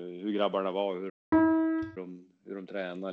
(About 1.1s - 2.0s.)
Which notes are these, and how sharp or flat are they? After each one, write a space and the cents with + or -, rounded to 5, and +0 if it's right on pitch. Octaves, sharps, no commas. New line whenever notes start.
E4 -40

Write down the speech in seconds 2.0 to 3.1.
de, hur de tränade